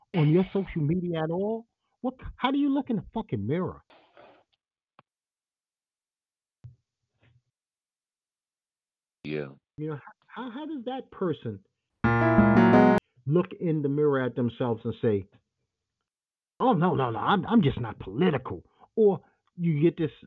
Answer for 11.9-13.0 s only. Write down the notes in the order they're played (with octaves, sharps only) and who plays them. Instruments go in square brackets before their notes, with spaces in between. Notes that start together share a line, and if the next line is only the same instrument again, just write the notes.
[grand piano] A#2
E4
[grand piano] A#2 [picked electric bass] G#3
[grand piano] F#3 [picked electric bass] A#3
[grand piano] G#3 [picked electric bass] B3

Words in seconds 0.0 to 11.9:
on your social media at all, what how do you look in the fucking mirror? Yeah. You know, how, how does that person